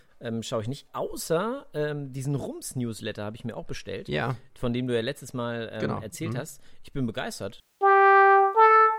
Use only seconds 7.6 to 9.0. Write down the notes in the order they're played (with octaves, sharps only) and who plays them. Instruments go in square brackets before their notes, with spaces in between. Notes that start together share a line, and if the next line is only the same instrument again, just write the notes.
[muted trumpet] G4
A4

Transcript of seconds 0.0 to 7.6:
ähm, schaue ich nicht. Außer ähm, diesen Rums-Newsletter habe ich mir auch bestellt, Ja, von dem du ja letztes Mal ähm, Genau. erzählt Mhm. hast. Ich bin begeistert.